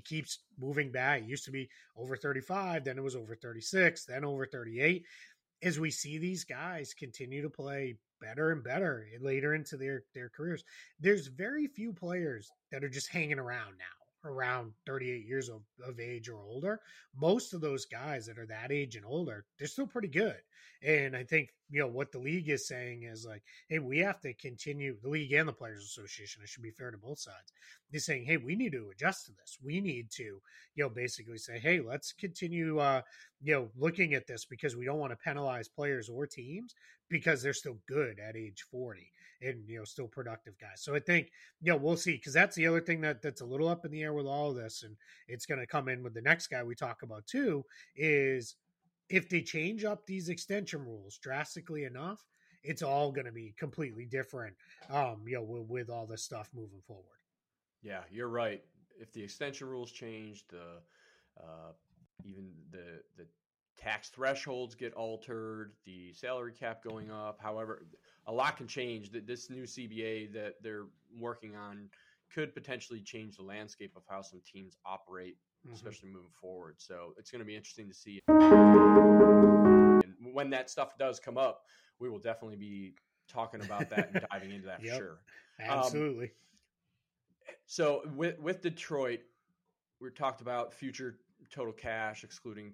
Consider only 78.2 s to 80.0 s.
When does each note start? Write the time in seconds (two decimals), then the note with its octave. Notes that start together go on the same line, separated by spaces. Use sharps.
78.28 D#4
78.51 G#3
78.74 G#3
78.96 G#3
79.20 G#3
79.42 G#3
79.65 F#4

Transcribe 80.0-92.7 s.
And when that stuff does come up, we will definitely be talking about that and diving into that yep, for sure. Absolutely. Um, so with with Detroit, we talked about future total cash, excluding